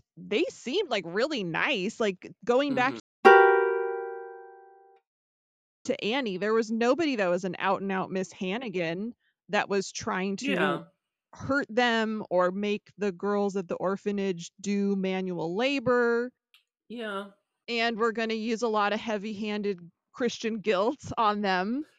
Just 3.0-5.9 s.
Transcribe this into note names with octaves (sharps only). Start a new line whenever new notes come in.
F#4 G4 A#4 B4